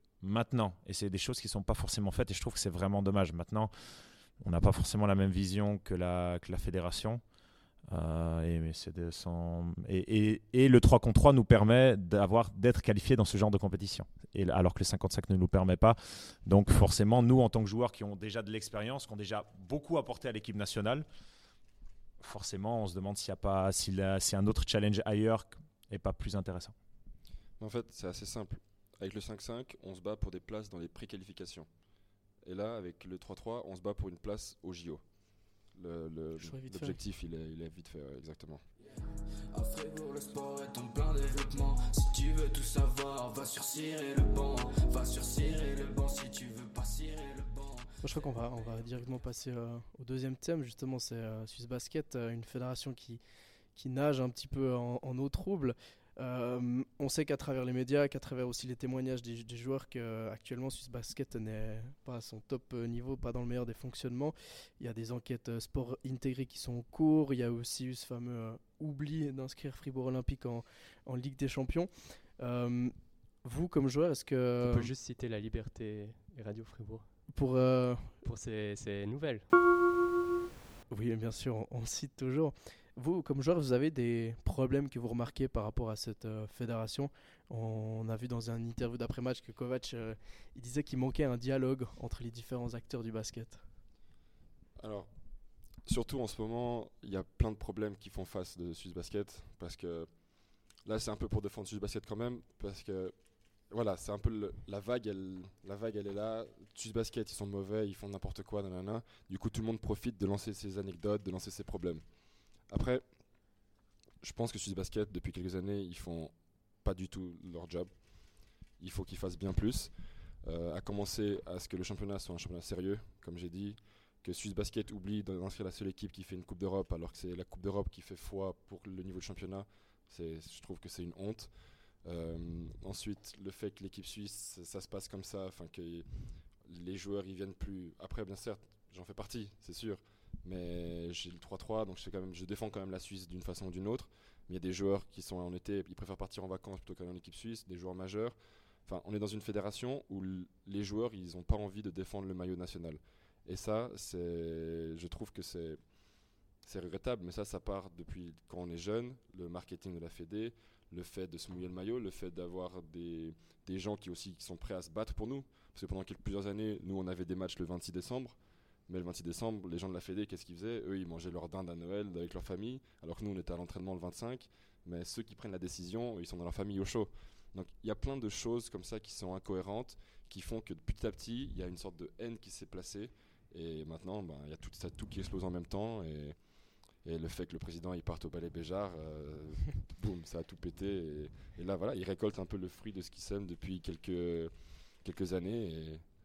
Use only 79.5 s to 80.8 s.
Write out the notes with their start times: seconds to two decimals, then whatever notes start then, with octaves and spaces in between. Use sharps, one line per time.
79.53 F4 C#6 F6